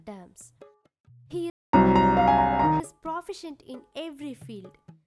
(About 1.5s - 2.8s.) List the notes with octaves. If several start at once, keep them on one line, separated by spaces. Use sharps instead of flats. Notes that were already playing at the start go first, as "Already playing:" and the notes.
C2 C3 F#3 A#5
A#5
F5
G#5
A#5
D#3 A#5